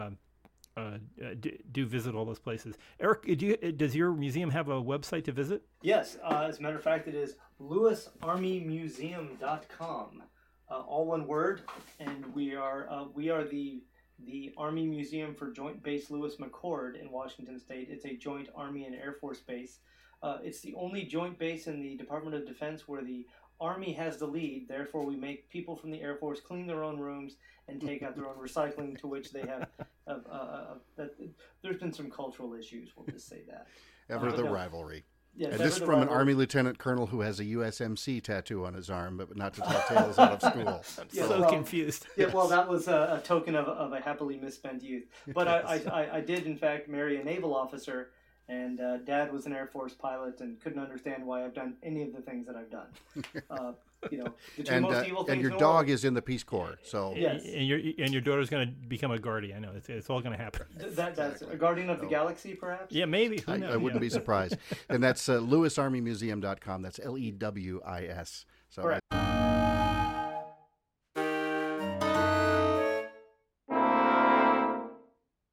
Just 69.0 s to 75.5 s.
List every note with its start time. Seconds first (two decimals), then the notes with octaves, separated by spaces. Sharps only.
69.11 G#1 F#2 D#3 A#3 D4 D#4 G#5
71.16 D#3 G4
71.79 F#2 G3 A#5
72.01 D#4 A4 B4
72.15 F#2 A3 E4 F#6
72.76 C#5
73.71 D2 A#3 C4 E4 A4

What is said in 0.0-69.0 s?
Uh, uh, do, do visit all those places. Eric, do you, does your museum have a website to visit? Yes, uh, as a matter of fact, it is lewisarmymuseum.com. Uh, all one word, and we are uh, we are the the Army Museum for Joint Base Lewis McChord in Washington State. It's a joint Army and Air Force base. Uh, it's the only joint base in the Department of Defense where the Army has the lead. Therefore, we make people from the Air Force clean their own rooms and take out their own recycling, to which they have. Uh, uh, uh, that, there's been some cultural issues. We'll just say that. Ever Uh, the no. rivalry. Yeah, And this the from an Army Lieutenant Colonel who has a USMC tattoo on his arm, but not to tell tales out of school. Yeah, so well- confused. Yeah, well, that was a, a token of, of a happily misspent youth. But I, I, I, I did, in fact, marry a naval officer, and uh, Dad was an Air Force pilot and couldn't understand why I've done any of the things that I've done. Uh, you know, the two And, most uh, evil things and your dog world. is in the Peace Corps, so Yes. And your and your daughter's going to become a guardian. I know it's, it's all going to happen. That, that's a guardian of the galaxy, perhaps. Yeah, maybe. Who I, knows? I wouldn't Yeah. be surprised. And that's uh, lewisarmymuseum.com. That's L E W I S. So Correct.